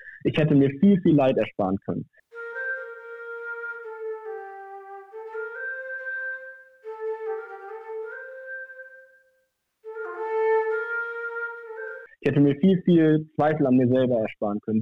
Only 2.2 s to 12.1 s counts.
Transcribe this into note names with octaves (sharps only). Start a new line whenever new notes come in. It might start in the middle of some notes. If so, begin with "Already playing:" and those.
A#4
C5
A#4
A#4
A4
A4
G4
A4
A4
A#4
C5
C5
A4
A4
G4
A#4
G4
G4
A4
A4
A#4
C5
A4
A#4
F4
A4
A#4
A#4
A4
C5
A#4